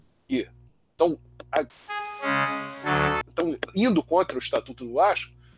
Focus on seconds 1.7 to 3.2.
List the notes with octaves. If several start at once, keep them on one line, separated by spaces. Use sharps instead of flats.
G#4
C#3 G#3 C#4
D2 D3 F#3 A4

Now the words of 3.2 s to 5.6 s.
indo contra o estatuto do Vasco,